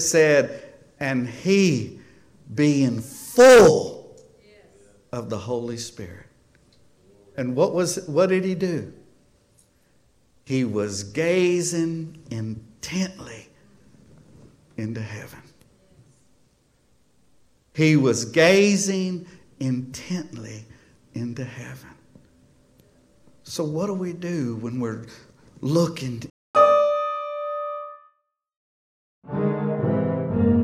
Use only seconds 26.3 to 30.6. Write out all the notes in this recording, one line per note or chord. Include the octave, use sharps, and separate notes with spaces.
D5 D#6
D3 D#3 G#3
G#2 C3 E3
F#1 G#2 A#3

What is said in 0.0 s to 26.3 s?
said, and he being full of the Holy Spirit. And what was what did he do? He was gazing intently into heaven. He was gazing intently into heaven. So, what do we do when we're looking